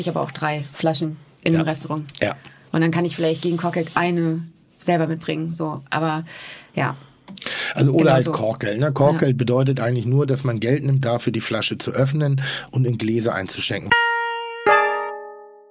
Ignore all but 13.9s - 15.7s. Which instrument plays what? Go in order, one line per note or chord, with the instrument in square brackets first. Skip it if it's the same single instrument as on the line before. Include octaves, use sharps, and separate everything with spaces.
[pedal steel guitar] A#4
[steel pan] G#4 D5 A5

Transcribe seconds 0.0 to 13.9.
ich aber auch drei Flaschen in Ja. einem Restaurant. Ja. Und dann kann ich vielleicht gegen Cocktail eine selber mitbringen. So, aber ja. Also oder Genau halt so. Korkgeld. Ne? Korkgeld bedeutet eigentlich nur, dass man Geld nimmt, dafür die Flasche zu öffnen und in Gläser einzuschenken.